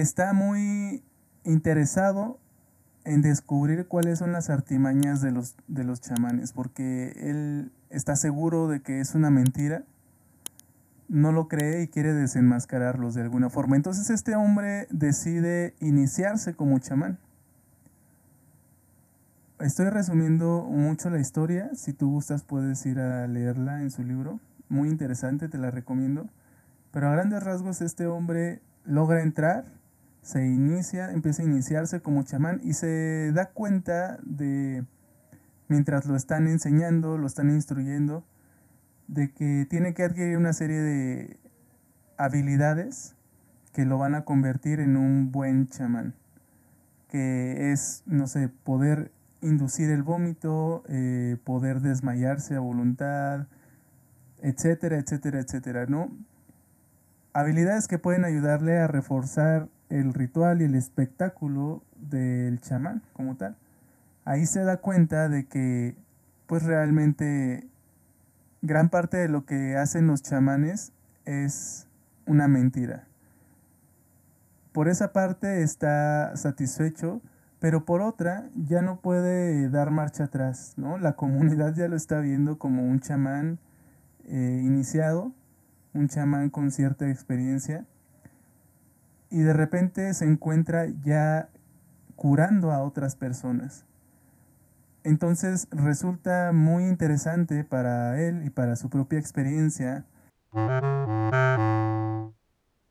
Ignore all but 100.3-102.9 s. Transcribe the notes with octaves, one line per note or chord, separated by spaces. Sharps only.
A2
C3
C#3
A2
C3
A2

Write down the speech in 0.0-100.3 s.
está muy interesado en descubrir cuáles son las artimañas de los, de los chamanes, porque él está seguro de que es una mentira, no lo cree y quiere desenmascararlos de alguna forma. Entonces este hombre decide iniciarse como chamán. Estoy resumiendo mucho la historia, si tú gustas puedes ir a leerla en su libro, muy interesante, te la recomiendo. Pero a grandes rasgos este hombre logra entrar se inicia, empieza a iniciarse como chamán y se da cuenta de, mientras lo están enseñando, lo están instruyendo, de que tiene que adquirir una serie de habilidades que lo van a convertir en un buen chamán, que es, no sé, poder inducir el vómito, eh, poder desmayarse a voluntad, etcétera, etcétera, etcétera, ¿no? Habilidades que pueden ayudarle a reforzar el ritual y el espectáculo del chamán como tal. Ahí se da cuenta de que pues realmente gran parte de lo que hacen los chamanes es una mentira. Por esa parte está satisfecho, pero por otra ya no puede dar marcha atrás, ¿no? La comunidad ya lo está viendo como un chamán eh, iniciado, un chamán con cierta experiencia, y de repente se encuentra ya curando a otras personas. Entonces resulta muy interesante para él y para su propia experiencia